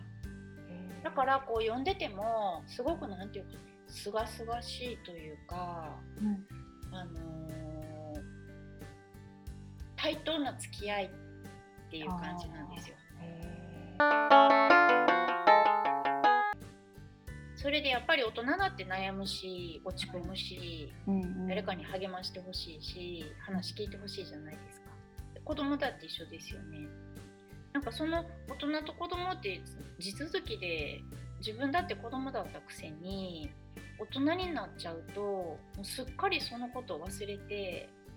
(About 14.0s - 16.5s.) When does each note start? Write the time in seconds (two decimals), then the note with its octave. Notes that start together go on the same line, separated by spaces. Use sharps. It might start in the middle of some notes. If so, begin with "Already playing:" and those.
Already playing: D4
14.11 A3
14.30 A3 C#4
14.50 A3
14.70 D3 F4
14.89 B3
15.08 F3 F#4
15.28 F3
15.47 G#3 A4
15.65 G#3
15.85 C#3
16.05 C#3
16.24 B3 G#4